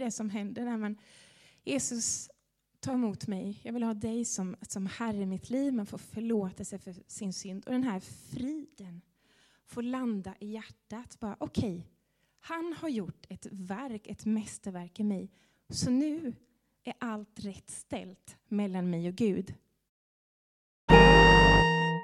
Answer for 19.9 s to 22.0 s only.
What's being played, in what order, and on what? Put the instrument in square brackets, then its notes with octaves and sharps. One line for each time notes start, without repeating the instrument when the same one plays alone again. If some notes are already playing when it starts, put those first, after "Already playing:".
[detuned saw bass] G1 [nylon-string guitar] E3 A#4 G#5 [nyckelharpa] A#5